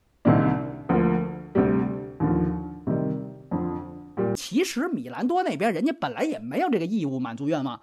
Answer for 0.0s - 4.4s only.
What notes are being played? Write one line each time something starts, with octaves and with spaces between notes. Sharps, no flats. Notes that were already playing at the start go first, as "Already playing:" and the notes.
C2 C3 D#3 A#3 D4
D2 D3 F3 A#3
D2 C3 G3
D#2 D3 F3
C3 D#3 G3
F2 D3 F3
A#2 G3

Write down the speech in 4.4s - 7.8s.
其实，米兰多那边人家本来也没有这个义务满足愿望。